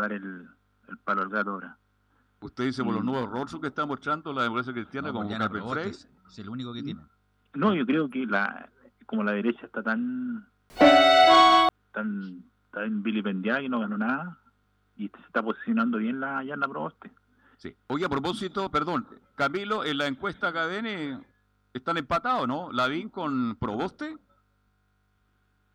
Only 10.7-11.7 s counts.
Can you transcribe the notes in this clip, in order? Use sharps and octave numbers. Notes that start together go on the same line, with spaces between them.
C#4 D4 G4 E5 F#5
E4 C#6